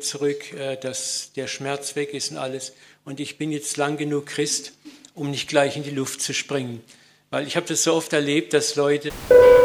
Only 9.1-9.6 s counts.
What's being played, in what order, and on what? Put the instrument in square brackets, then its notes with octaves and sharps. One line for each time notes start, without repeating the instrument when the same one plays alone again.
[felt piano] B4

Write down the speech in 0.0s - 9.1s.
zurück, äh, dass der Schmerz weg ist und alles. Und ich bin jetzt lang genug Christ, um nicht gleich in die Luft zu springen. Weil ich habe das so oft erlebt, dass Leute